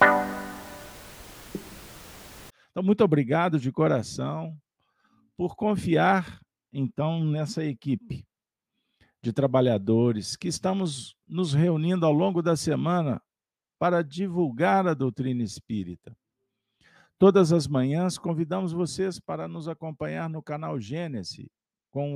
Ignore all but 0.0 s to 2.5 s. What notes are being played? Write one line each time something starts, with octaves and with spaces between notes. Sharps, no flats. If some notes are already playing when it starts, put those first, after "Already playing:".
G3 B3 D4 D#5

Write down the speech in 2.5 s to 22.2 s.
Então, muito obrigado de coração por confiar, então, nessa equipe de trabalhadores que estamos nos reunindo ao longo da semana para divulgar a doutrina espírita Todas as manhãs convidamos vocês para nos acompanhar no canal Gênesis com